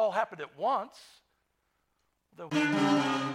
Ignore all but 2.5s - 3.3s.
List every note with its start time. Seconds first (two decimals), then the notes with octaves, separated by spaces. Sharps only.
2.51 D3 D4
2.72 C#3 G3
2.97 C3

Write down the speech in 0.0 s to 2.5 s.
all happened at once, then